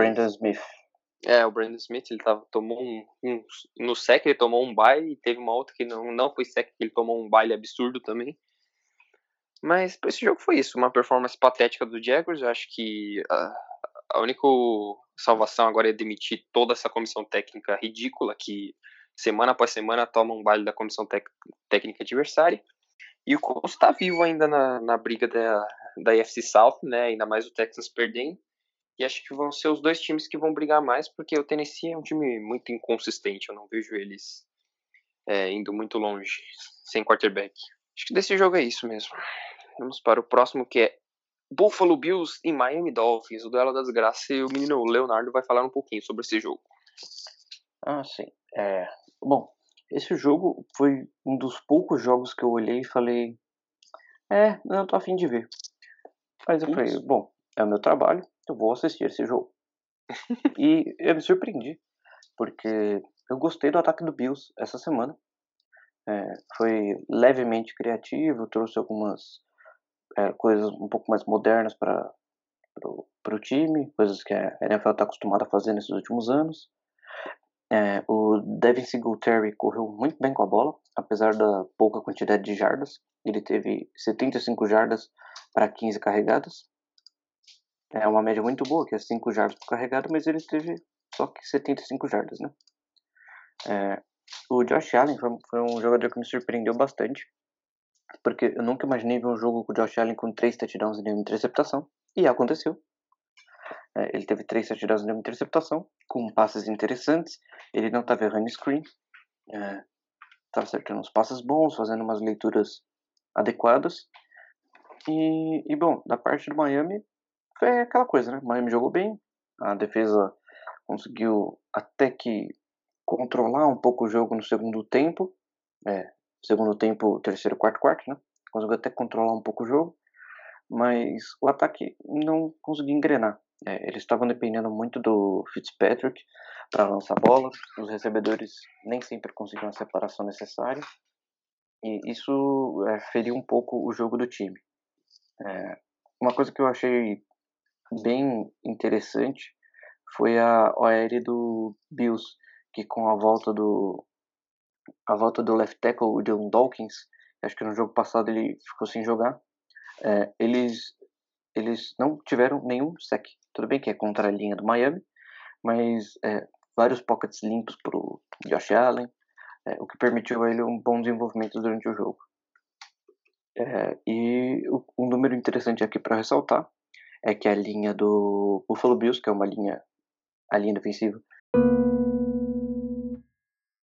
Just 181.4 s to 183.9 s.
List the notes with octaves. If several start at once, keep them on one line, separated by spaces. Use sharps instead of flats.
C#2 A#3 B3 B4